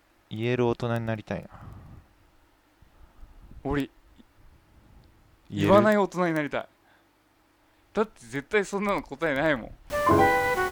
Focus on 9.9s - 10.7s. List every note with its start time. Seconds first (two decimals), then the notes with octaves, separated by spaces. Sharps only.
9.91 D5
10.06 C#2 E4 C6
10.18 B4 G5
10.56 F#4